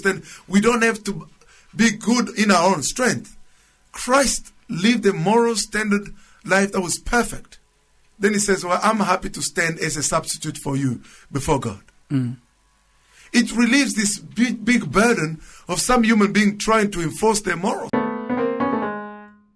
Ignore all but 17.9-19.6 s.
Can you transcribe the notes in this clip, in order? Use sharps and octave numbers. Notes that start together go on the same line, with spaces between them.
A3 B3
B3
A#3 C4
B3 C#4
A3
G#3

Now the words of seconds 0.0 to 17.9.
Then we don't have to be good in our own strength. Christ lived a moral standard life that was perfect. Then he says, Well, I'm happy to stand as a substitute for you before God. Mm. It relieves this big, big burden of some human being trying to enforce their moral